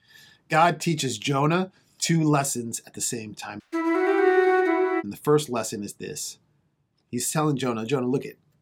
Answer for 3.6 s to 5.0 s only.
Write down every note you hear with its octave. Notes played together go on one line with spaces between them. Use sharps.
E4
E4
F#4
G4
F#4
E4